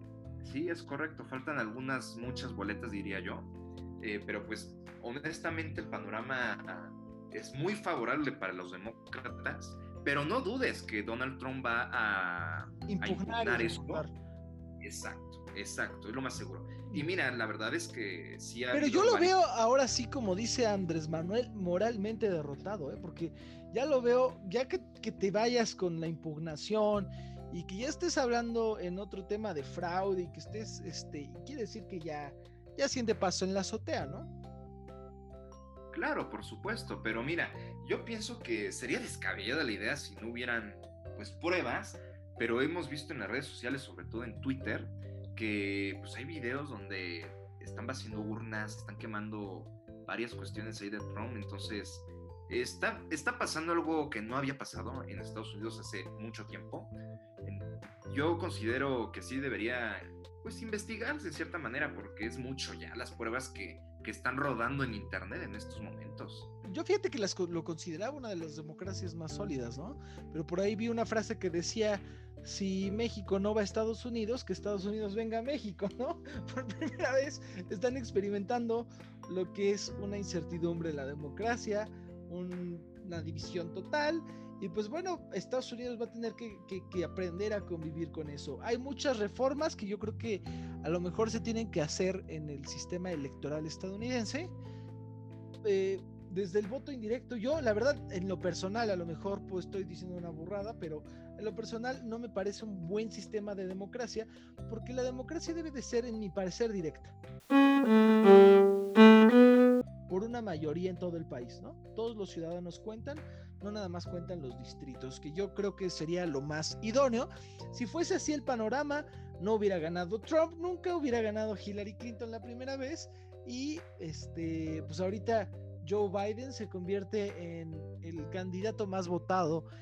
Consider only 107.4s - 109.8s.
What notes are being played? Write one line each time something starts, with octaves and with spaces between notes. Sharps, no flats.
C#4
A3
G3
A3
B3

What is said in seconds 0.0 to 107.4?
Sí, es correcto. Faltan algunas, muchas boletas, diría yo. Eh, pero pues honestamente el panorama ah, es muy favorable para los demócratas. Pero no dudes que Donald Trump va a, a Impugnar, esto. impugnar. Exacto, exacto, es lo más seguro. Y mira, la verdad es que sí ha Pero yo lo varios- veo ahora sí, como dice Andrés Manuel, moralmente derrotado, ¿eh? porque ya lo veo, ya que, que te vayas con la impugnación y que ya estés hablando en otro tema de fraude y que estés, este, quiere decir que ya, ya siente paso en la azotea, ¿no? Claro, por supuesto, pero mira, yo pienso que sería descabellada la idea si no hubieran pues pruebas, pero hemos visto en las redes sociales, sobre todo en Twitter, que pues hay videos donde están vaciando urnas, están quemando varias cuestiones ahí de Trump, entonces está, está pasando algo que no había pasado en Estados Unidos hace mucho tiempo. Yo considero que sí debería pues investigarse de cierta manera porque es mucho ya las pruebas que, que están rodando en internet en estos momentos. Yo fíjate que las, lo consideraba una de las democracias más sólidas, ¿no? Pero por ahí vi una frase que decía, si México no va a Estados Unidos, que Estados Unidos venga a México, ¿no? Por primera vez están experimentando lo que es una incertidumbre en la democracia, un- una división total. Y pues bueno, Estados Unidos va a tener que, que- aprender a convivir con eso. Hay muchas reformas que yo creo que a lo mejor se tienen que hacer en el sistema electoral estadounidense. Eh, desde el voto indirecto, yo la verdad en lo personal, a lo mejor pues estoy diciendo una burrada, pero en lo personal no me parece un buen sistema de democracia, porque la democracia debe de ser, en mi parecer, directa,